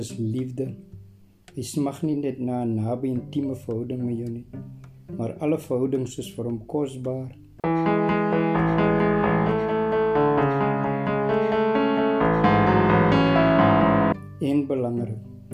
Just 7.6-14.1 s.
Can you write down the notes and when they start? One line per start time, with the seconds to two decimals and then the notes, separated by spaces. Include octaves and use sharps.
7.64 E3
7.86 G#3
8.09 G#3
8.32 E3
8.55 A1
8.78 G#3
9.00 G#3
9.23 A1
9.46 A3
9.69 A3
9.92 A3
10.15 D3
10.37 C#3
10.60 G#3
10.84 C#3
11.07 G#3
11.29 A3
11.52 A3
11.75 C#4
11.97 A3
12.20 A1
12.44 G#2
12.66 F#3
12.89 A1
13.12 C#4
13.36 E4
13.59 G#2
13.81 G#2